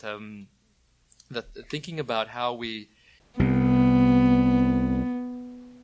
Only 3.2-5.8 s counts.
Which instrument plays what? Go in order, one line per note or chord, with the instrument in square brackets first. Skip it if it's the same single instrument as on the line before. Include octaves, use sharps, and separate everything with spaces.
[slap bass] C2 C3 [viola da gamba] B3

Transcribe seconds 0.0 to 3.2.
Um, the, thinking about how we